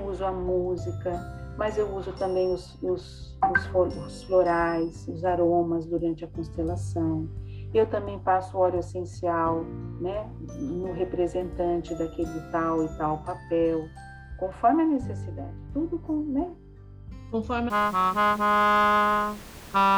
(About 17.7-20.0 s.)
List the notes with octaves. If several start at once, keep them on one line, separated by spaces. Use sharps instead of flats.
G#3
F#3
G#3
G#3
G3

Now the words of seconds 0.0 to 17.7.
uso a música, mas eu uso também os, os, os, os florais, os aromas durante a constelação. Eu também passo óleo essencial né, no representante daquele tal e tal papel, conforme a necessidade. Tudo com, né? Conforme